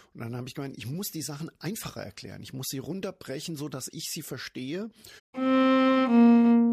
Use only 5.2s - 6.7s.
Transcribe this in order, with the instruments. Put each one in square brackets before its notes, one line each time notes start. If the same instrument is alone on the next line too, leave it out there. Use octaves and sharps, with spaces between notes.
[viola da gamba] C4
A#3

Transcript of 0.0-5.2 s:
Und dann habe ich gemeint, ich muss die Sachen einfacher erklären. Ich muss sie runterbrechen, so dass ich sie verstehe.